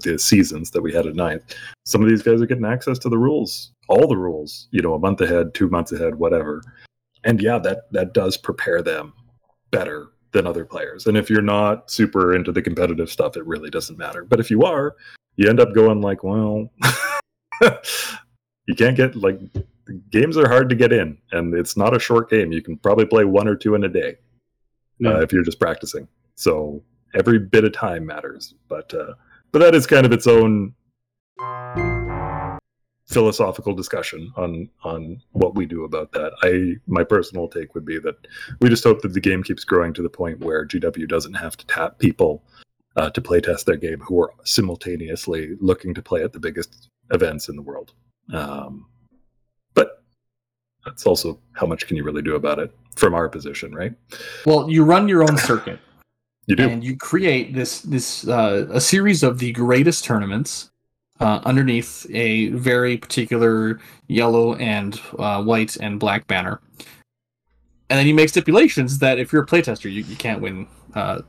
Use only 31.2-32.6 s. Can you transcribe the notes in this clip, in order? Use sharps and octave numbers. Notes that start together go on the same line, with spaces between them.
B2 C6
A1 F4 C7
F#2 D3 D#3